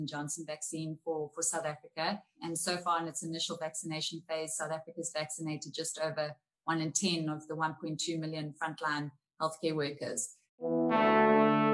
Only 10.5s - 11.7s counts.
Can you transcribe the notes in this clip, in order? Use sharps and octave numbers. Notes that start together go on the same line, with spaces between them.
E3 B3
D2 A3
D3 A3